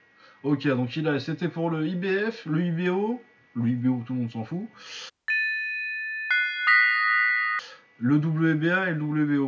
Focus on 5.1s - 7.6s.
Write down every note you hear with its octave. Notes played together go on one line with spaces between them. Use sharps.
A6 D#7
F#6 C7
D#6 A#6 B6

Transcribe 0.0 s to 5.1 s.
Ok, donc il a, c'était pour le IBF, le IBO, le IBO tout le monde s'en fout,